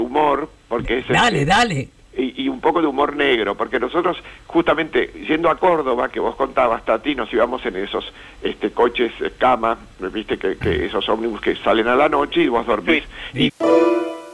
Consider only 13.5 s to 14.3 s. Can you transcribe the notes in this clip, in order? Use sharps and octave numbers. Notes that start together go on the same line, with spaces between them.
E4 F4 B4 D5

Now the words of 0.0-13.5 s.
humor, porque es Dale, este, dale. Y, y un poco de humor negro, porque nosotros justamente yendo a Córdoba, que vos contabas, Tati, nos íbamos en esos este coches eh, cama, viste que, que esos ómnibus que salen a la noche y vos dormís y